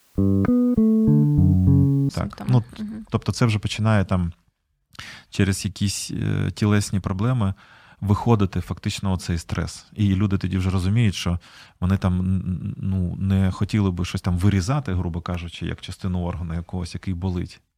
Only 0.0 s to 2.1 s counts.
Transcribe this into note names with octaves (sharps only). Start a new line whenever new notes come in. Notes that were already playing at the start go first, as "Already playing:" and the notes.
G2
B3
A3
D3
F#2
C#3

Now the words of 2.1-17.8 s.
Так. Ну, угу. Тобто, це вже починає там через якісь е, тілесні проблеми виходити фактично оцей стрес. І люди тоді вже розуміють, що вони там ну, не хотіли би щось там вирізати, грубо кажучи, як частину органу якогось, який болить.